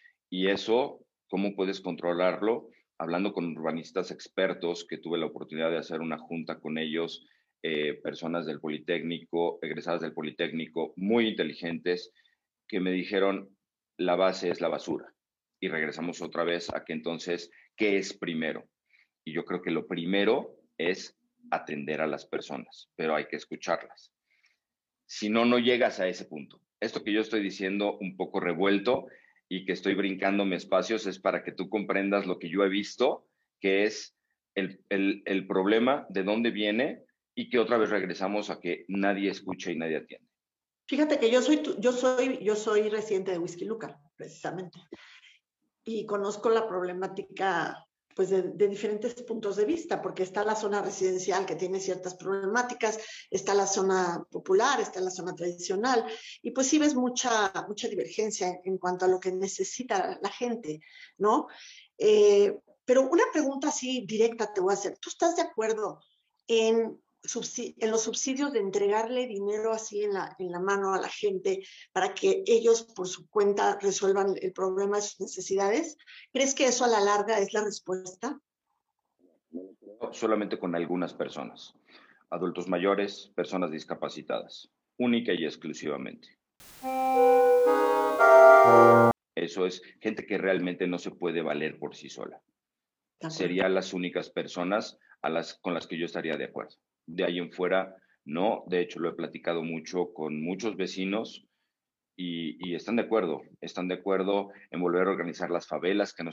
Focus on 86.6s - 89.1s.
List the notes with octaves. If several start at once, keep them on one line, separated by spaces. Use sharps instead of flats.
C4
B4
C#4 D#4 G#4
G4 A#4 E5 F5
A#2 B4